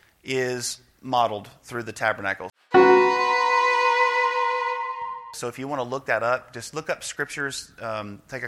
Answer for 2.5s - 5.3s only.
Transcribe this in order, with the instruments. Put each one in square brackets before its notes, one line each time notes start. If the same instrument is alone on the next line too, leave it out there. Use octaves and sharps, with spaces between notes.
[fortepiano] F#4 [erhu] B4 [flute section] A#5 C6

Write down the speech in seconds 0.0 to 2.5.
is modeled through the tabernacle.